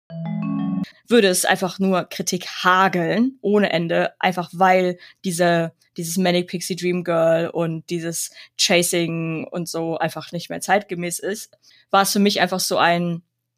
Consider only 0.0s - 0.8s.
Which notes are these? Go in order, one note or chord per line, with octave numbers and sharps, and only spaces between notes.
E3
G#3
C#4
F#3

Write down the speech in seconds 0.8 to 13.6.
würde es einfach nur Kritik hageln, ohne Ende, einfach weil diese, dieses Manic Pixie Dream Girl und dieses Chasing und so einfach nicht mehr zeitgemäß ist, war es für mich einfach so ein,